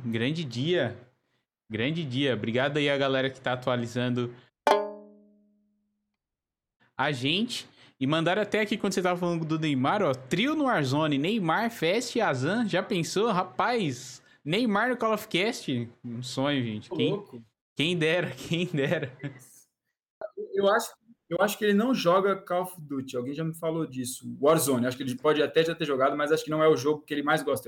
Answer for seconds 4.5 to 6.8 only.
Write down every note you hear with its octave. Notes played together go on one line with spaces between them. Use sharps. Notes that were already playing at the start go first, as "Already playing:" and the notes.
G#3 D4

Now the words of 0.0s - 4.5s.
Grande dia. Grande dia. Obrigado aí a galera que tá atualizando